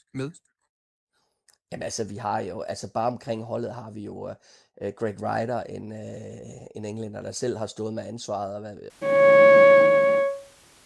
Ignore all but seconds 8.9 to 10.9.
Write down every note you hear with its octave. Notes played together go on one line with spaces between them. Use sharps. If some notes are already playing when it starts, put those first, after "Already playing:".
C#5